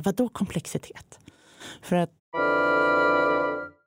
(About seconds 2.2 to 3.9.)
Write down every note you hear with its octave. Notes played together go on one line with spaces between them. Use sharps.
F2 D3 E3 B5 D6 F6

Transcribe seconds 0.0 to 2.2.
här, vadå komplexitet? För att